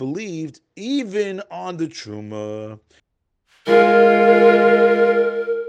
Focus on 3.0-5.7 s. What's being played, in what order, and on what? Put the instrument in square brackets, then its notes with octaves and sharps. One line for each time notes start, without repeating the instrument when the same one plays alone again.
[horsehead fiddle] G#3 F4 [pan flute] A#4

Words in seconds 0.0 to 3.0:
believed even on the Truma.